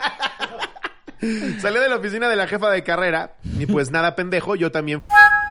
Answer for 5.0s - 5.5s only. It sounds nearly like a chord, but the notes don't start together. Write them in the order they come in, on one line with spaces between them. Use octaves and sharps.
G#5 E6 G#6